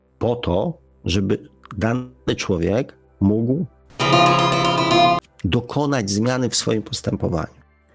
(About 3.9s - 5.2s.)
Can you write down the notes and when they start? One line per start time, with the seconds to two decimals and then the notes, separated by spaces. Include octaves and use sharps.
4.00 C#3 F3 E4
4.12 F4
4.26 E4
4.39 F4
4.52 E4
4.65 F4
4.78 E4
4.91 F4